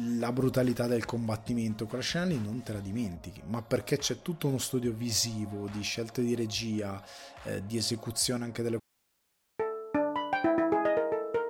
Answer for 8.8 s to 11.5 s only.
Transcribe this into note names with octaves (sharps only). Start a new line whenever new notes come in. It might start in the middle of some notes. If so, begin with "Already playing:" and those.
A4
D4
B5
G5
E4
E4
G#4
D#5
A#4
A4
A#4